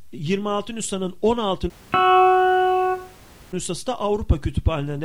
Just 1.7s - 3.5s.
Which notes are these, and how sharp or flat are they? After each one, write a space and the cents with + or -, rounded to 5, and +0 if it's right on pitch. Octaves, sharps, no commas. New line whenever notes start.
F#4 +0 E6 +0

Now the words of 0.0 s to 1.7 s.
26 nüshanın 16